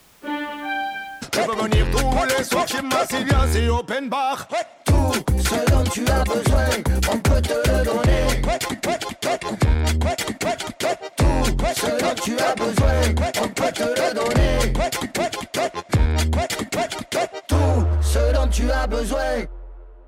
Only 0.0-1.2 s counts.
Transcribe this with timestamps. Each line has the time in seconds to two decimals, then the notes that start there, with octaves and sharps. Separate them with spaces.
0.24 D4
0.64 G5